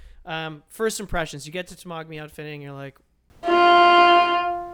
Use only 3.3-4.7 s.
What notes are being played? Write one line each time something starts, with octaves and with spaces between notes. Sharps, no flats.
F4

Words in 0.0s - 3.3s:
Um, first impressions. You get to Temagami Outfitting. You're like,